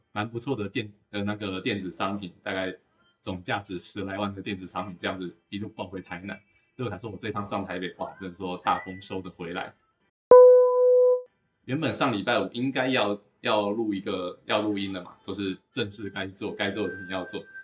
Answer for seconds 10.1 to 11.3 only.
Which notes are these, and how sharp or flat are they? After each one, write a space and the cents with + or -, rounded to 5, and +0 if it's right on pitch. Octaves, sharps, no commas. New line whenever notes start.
B4 +20